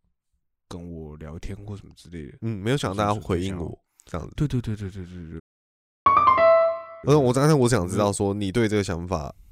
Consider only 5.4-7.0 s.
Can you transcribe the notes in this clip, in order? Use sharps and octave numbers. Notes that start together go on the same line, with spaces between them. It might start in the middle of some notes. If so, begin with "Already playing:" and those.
C#6
D6
C6
E5